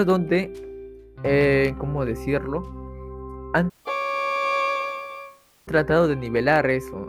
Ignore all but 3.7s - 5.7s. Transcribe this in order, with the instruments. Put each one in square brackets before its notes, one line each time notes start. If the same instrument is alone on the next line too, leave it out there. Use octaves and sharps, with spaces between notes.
[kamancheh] C#5 D6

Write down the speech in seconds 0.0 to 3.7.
donde, eh, ¿cómo decirlo? Han